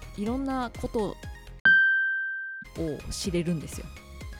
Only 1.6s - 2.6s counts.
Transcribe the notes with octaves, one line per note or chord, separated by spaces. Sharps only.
G6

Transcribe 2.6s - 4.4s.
知れるんですよ。